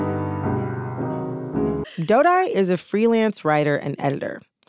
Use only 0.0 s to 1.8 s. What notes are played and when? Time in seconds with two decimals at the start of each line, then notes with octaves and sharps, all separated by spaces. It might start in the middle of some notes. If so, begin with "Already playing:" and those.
Already playing: G2 D3 G3 B3 D#4
0.43 C#2 B2 G3
0.98 C3 D#3 F#3 A#3 D#4
1.53 D2 C#3 E3 G#3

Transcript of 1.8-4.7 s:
Dodai is a freelance writer and editor.